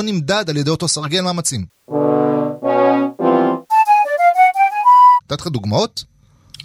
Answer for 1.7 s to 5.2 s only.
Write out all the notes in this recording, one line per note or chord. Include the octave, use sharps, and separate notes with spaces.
B2 D3
B2 C#4
E3 F3 G3 B3 C4 F4
A5
G#5
D5
F5
F#5
G5
G#5
B5